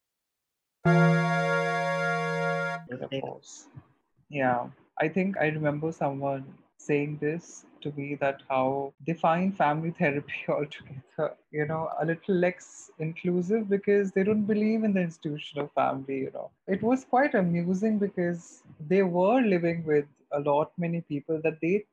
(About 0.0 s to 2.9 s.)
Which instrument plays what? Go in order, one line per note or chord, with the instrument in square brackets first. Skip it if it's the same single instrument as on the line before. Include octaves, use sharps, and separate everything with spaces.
[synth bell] E3 [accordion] A#4 C#5 F5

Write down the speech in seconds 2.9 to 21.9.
particular course yeah i think i remember someone saying this to me that how define family therapy altogether, you know, a little less inclusive because they don't believe in the institution of family, you know. It was quite amusing because they were living with a lot many people that they